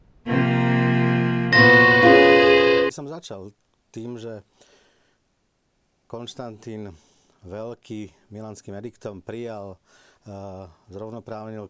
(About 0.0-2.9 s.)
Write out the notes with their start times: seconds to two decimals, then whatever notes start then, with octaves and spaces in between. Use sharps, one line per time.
0.27 C3 F3 A#3
1.53 A#2 B3 F4 F#4 B4 C5 A#6
2.03 C#4 F4 G#4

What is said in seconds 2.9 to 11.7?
by som začal. Tým, že Konštantín Veľký milanským ediktom prijal, uh, zrovnoprávnil